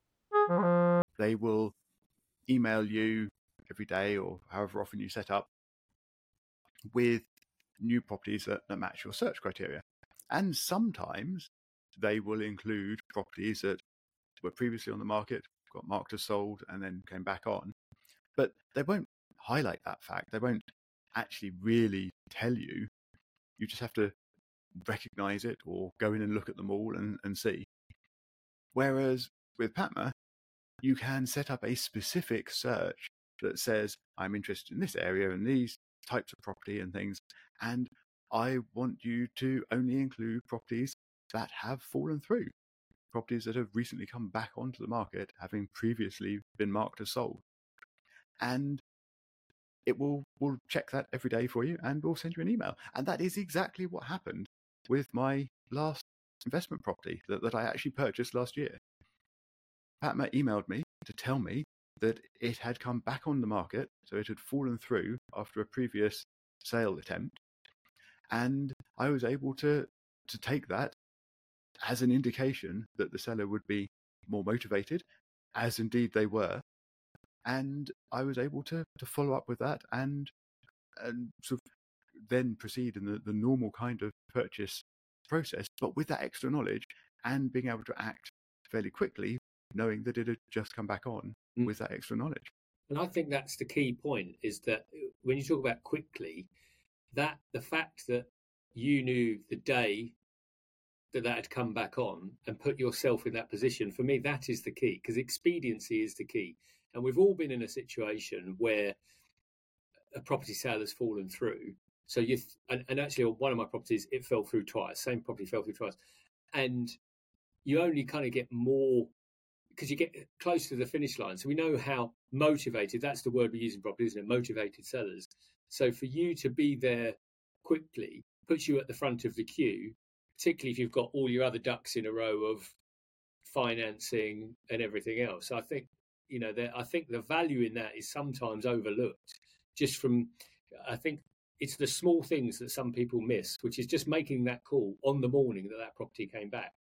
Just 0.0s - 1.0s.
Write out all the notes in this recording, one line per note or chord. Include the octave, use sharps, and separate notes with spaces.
G#4
F3
G#3
F3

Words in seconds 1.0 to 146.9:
they will email you every day or however often you set up with new properties that, that match your search criteria. And sometimes they will include properties that were previously on the market, got marked as sold, and then came back on. But they won't highlight that fact. They won't actually really tell you. You just have to recognize it or go in and look at them all and, and see. Whereas with Patma, you can set up a specific search that says, I'm interested in this area and these types of property and things, and I want you to only include properties that have fallen through properties that have recently come back onto the market, having previously been marked as sold. And it will will check that every day for you and will send you an email. And that is exactly what happened with my last investment property that, that I actually purchased last year. Patma emailed me to tell me that it had come back on the market, so it had fallen through after a previous sale attempt. And I was able to to take that as an indication that the seller would be more motivated, as indeed they were. And I was able to, to follow up with that and and sort of then proceed in the, the normal kind of purchase process, but with that extra knowledge and being able to act fairly quickly, knowing that it had just come back on mm. with that extra knowledge. And I think that's the key point is that when you talk about quickly, that the fact that you knew the day that that had come back on and put yourself in that position for me that is the key because expediency is the key. And we've all been in a situation where a property sale has fallen through. So you th- and, and, actually on one of my properties it fell through twice same property fell through twice. And you only kind of get more because you get close to the finish line so we know how motivated that's the word we use in property isn't it motivated sellers so for you to be there quickly puts you at the front of the queue particularly if you've got all your other ducks in a row of financing and everything else. I think you know, I think the value in that is sometimes overlooked. Just from, I think it's the small things that some people miss, which is just making that call on the morning that that property came back,